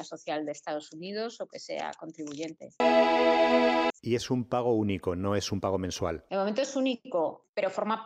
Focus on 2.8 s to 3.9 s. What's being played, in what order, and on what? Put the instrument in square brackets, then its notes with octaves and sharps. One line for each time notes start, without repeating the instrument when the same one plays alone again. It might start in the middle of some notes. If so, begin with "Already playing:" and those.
Already playing: [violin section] B3 E4 G#4 E5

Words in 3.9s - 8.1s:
Y es un pago único, no es un pago mensual. De momento es único, pero forma